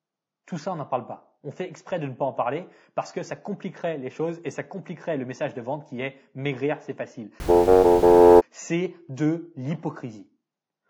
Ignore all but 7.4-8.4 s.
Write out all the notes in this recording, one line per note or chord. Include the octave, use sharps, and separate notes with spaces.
F2
F#2
F2
F2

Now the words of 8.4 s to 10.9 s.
C'est de l'hypocrisie.